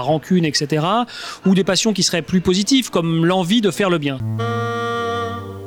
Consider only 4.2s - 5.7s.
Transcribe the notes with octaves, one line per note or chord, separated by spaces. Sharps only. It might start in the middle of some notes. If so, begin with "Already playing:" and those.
Already playing: A2
A#3
G2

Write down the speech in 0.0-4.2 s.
rancune, etc., ou des passions qui seraient plus positives comme l'envie de faire le bien.